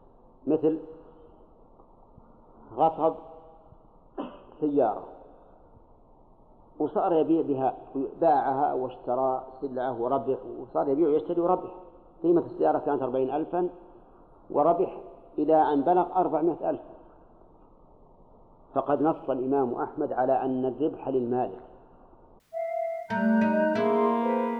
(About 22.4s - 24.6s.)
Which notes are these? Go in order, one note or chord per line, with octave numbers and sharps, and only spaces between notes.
E5 F5
G3 A3 A#5 F#6 G6
D#4
A#3 D4 E4 G#4 C6
G#4 B4 C5 B5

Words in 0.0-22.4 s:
مثل غصب سيارة. وصار يبيع بها باعها واشترى سلعة وربح وصار يبيع ويشتري وربح. قيمة السيارة كانت أربعين ألفا وربح إلى أن بلغ أربعمائة ألف. فقد نص الإمام أحمد على أن الربح للمالك